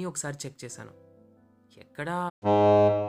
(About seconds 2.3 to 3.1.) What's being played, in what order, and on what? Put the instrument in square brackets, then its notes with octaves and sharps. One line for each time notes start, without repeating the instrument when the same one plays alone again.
[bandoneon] G#2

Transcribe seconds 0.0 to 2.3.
ఒకసారి చెక్ చేశాను. ఎక్కడా